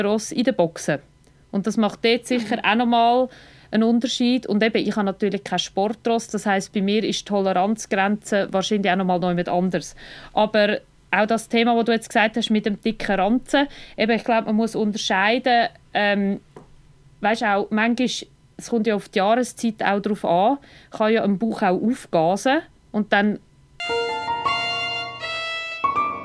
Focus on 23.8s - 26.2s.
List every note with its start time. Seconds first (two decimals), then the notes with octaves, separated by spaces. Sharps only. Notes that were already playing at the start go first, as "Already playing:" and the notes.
Already playing: F5
23.89 A#4
24.09 A5
24.28 A#5
24.45 F5 C#6
25.20 E5
25.84 C#6
25.96 D6